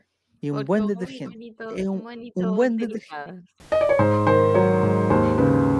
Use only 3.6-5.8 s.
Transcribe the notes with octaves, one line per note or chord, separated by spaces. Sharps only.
D#5
D5
C#5
G#2 C5
D#3 C5
F#3 C#5
G#2
D#2 C5
C#3 B4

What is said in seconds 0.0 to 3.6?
Y un Porque buen detergente. bonito, es un- bonito un buen utilizado.